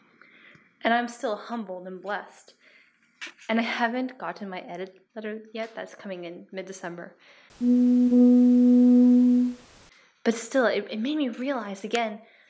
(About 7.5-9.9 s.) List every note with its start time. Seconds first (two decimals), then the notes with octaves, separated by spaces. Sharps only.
7.62 B3
8.11 B3